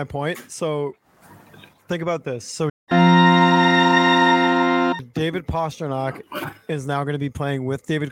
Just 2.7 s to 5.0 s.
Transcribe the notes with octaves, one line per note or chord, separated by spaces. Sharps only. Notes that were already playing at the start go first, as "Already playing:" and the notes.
F3 C4 F4 F5 A#5 A6 A#6